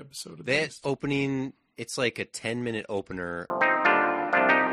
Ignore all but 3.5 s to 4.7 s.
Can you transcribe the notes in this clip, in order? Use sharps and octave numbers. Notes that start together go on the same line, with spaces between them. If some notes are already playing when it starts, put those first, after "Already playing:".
Already playing: G1 C3 F3
C4 D#4
D#2 D3 G3 D4 F4
C2 C3 F3 D4 F4
D#4 G4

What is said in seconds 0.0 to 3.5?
episode of That this. opening, it's like a 10 minute opener